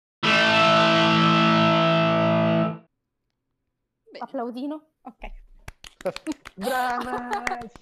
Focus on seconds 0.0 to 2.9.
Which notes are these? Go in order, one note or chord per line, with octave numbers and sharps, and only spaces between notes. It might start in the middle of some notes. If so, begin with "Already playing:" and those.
E3 A3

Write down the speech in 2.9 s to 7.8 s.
Bene. Applaudino? Ok. Brava!